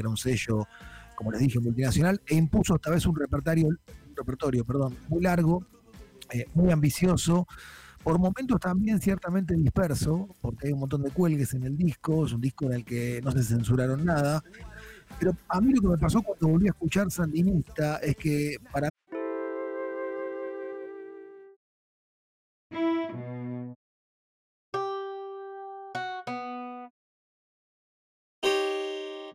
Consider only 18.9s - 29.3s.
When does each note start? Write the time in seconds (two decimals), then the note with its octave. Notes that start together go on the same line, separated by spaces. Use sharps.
19.12 E4 G4 A4 C5
22.71 E4
23.14 B2
24.74 G4
25.95 F#4
26.27 B3
28.43 D#4 G4 C5 C#5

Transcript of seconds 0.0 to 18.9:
era un sello, como les dije, multinacional, e impuso esta vez un repertorio repertorio, perdón, muy largo, eh, muy ambicioso, por momentos también ciertamente disperso, porque hay un montón de cuelgues en el disco, es un disco en el que no se censuraron nada. Pero a mí lo que me pasó cuando volví a escuchar Sandinista es que para